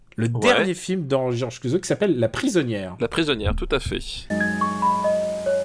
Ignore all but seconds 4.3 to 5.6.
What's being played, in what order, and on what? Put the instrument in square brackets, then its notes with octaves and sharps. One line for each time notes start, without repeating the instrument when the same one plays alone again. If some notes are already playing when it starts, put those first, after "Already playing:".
Already playing: [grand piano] F#2 G#3 D#4 [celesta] A6
[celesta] G#6
C#6
B5
D#5
C#5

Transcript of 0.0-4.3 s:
Le Ouais. dernier film d'Henri-Georges Clouzot qui s'appelle La prisonnière. La prisonnière, tout à fait.